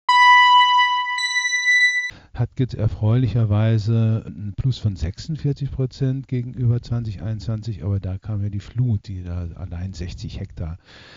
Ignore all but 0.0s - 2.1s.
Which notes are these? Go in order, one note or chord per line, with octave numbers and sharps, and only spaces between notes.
B5
B6